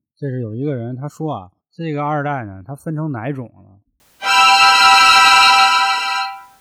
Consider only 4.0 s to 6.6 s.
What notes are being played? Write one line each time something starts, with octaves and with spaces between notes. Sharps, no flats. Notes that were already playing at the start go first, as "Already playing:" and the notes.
G5 B5 E6 F6